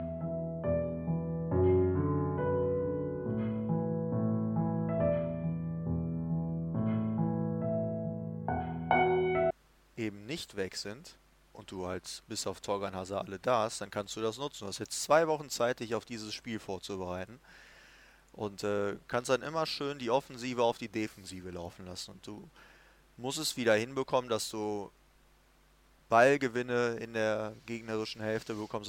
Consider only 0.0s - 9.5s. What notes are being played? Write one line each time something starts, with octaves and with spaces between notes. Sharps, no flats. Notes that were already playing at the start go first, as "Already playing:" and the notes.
Already playing: E2 E5
E3 E5
E2 D5
E3
F#2
D3
F#2 B4
D3
A2
E3
A2
E3
E5
E2 D5
E3
E2
E3
A2
E3
A2 E5
E3
E2 F#5
B2 F#5
E5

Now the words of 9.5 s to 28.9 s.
eben nicht weg sind und du halt bis auf Torgan Hazard alle da hast, dann kannst du das nutzen. Du hast jetzt zwei Wochen Zeit, dich auf dieses Spiel vorzubereiten. Und äh, kannst dann immer schön die Offensive auf die Defensive laufen lassen. Und du musst es wieder hinbekommen, dass du Ballgewinne in der gegnerischen Hälfte bekommst.